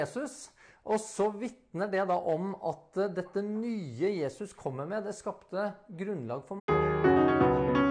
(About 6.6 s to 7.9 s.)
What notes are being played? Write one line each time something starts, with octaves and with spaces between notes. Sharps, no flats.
D#2 D#3 F#3 G#4
F#2 C#3 F#3 F#4
D#4
C#4
C#2 B2 F#3 B3
B3
C#4